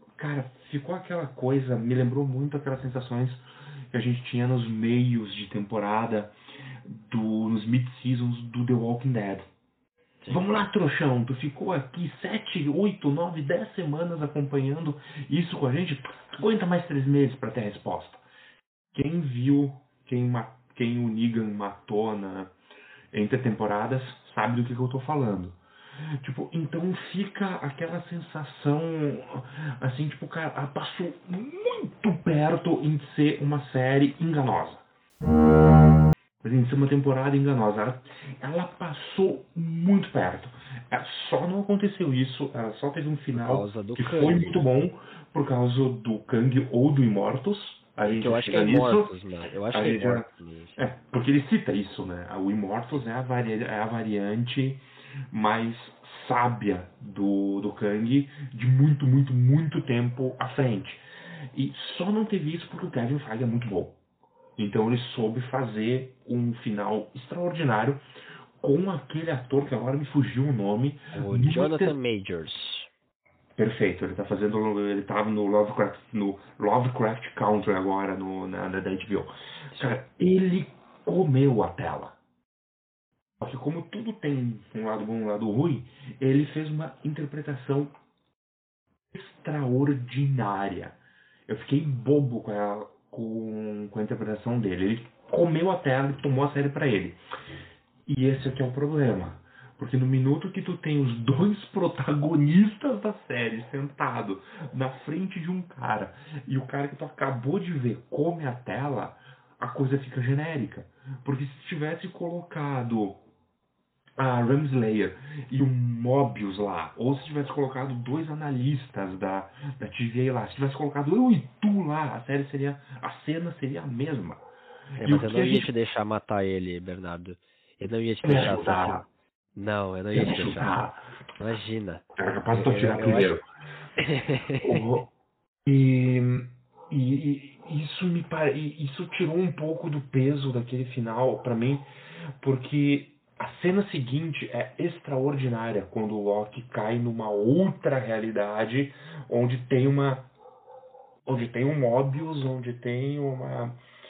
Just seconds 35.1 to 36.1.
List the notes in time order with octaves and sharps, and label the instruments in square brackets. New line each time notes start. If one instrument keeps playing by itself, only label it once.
[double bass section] D#2 D#3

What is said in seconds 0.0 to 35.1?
cara, ficou aquela coisa, me lembrou muito aquelas sensações que a gente tinha nos meios de temporada, do, nos mid-seasons do The Walking Dead. Sim. Vamos lá, trouxão, tu ficou aqui 7, 8, 9, 10 semanas acompanhando isso com a gente, aguenta mais 3 meses para ter a resposta. Quem viu quem, quem o Negan matou na entre temporadas sabe do que, que eu tô falando. Tipo, então fica aquela sensação assim, tipo, cara, passou muito perto em ser uma série enganosa.